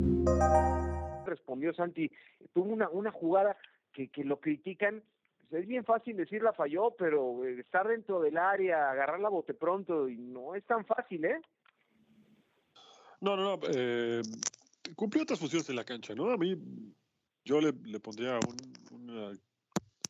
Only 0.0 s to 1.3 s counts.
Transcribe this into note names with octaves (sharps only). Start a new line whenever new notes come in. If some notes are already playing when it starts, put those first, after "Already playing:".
Already playing: D#2 C#3 G3 C4 F4
C5 D#5
D#5 G5
G5 A#5